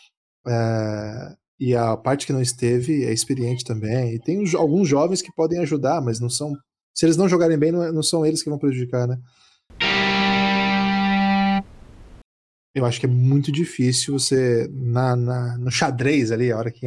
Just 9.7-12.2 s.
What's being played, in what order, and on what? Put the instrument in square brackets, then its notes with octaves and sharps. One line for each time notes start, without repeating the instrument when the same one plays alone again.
[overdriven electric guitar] G3 A#4